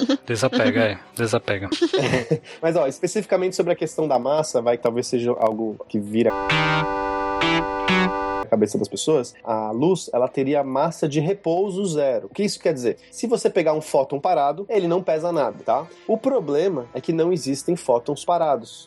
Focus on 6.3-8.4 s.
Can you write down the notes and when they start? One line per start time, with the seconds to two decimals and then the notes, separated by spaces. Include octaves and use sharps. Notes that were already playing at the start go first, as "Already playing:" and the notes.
Already playing: D4 G4 B4
6.51 D#3
7.43 E3
7.89 F#3